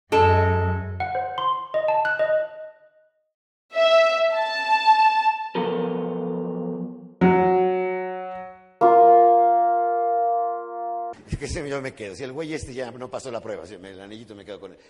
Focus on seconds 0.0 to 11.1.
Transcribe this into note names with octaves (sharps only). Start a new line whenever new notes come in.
F#2 F#3 G#3 A4
F#5
C5
C6
D#5
A5
F#6
D#5
E5
A5
F3 F#3 B3 A4 A#4
F#3
A#3 F4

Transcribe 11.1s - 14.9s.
que yo me quedo. Si el güey este ya no pasó la prueba, el anillito me quedo con él.